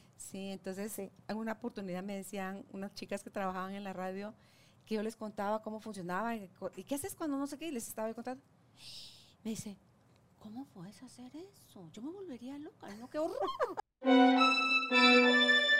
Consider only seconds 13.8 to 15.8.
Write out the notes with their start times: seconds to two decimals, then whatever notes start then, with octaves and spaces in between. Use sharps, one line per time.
14.04 C4 B4 F#5
14.39 E6
14.91 B3 E6 A6 D7
15.24 D5 A6